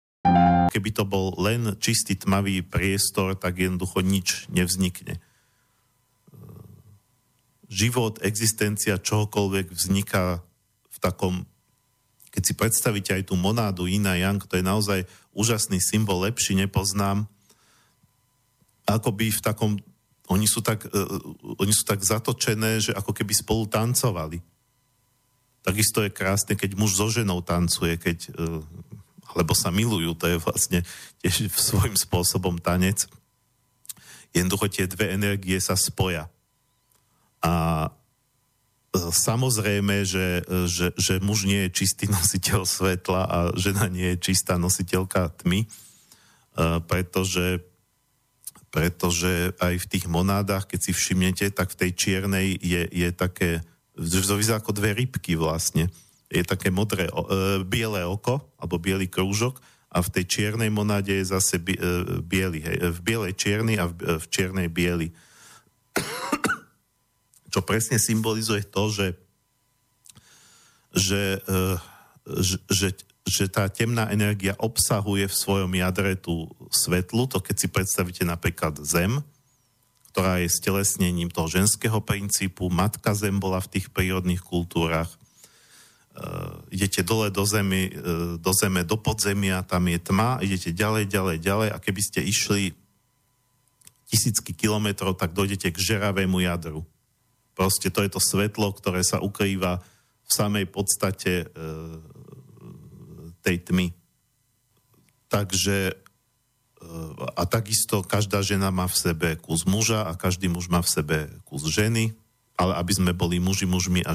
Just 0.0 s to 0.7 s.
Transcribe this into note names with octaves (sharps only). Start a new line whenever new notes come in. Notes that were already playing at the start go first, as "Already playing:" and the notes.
F2 F3 C4 G5
F5
G5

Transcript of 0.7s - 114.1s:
keby to bol len čistý tmavý priestor, tak jednoducho nič nevznikne. E, Život, existencia čohokoľvek vzniká v takom, keď si predstavíte aj tú monádu Ina Yang, to je naozaj úžasný symbol, lepší nepoznám, akoby v takom, oni sú tak, uh, oni sú tak zatočené, že ako keby spolu tancovali. Takisto je krásne, keď muž so ženou tancuje, keď, uh, alebo sa milujú, to je vlastne tiež svojím spôsobom tanec. Jednoducho tie dve energie sa spoja. A e, samozrejme, že, že, že muž nie je čistý nositeľ svetla a žena nie je čistá nositeľka tmy, e, pretože pretože aj v tých monádach, keď si všimnete, tak v tej čiernej je, je také, to vyzerá ako dve rybky vlastne. Je také modré, e, biele oko, alebo biely krúžok a v tej čiernej monáde je zase bi, e, biely, hej, v bielej čierny a v, e, v čiernej biely. Čo presne symbolizuje to, že že, e, že, že, že tá temná energia obsahuje v svojom jadre tú svetlu, to keď si predstavíte napríklad Zem, ktorá je stelesnením toho ženského princípu, matka Zem bola v tých prírodných kultúrach, Uh, idete dole do, zemi, uh, do zeme, do podzemia, tam je tma, idete ďalej, ďalej, ďalej a keby ste išli tisícky kilometrov, tak dojdete k žeravému jadru. Proste to je to svetlo, ktoré sa ukrýva v samej podstate uh, tej tmy. Takže a takisto každá žena má v sebe kus muža a každý muž má v sebe kus ženy, ale aby sme boli muži mužmi a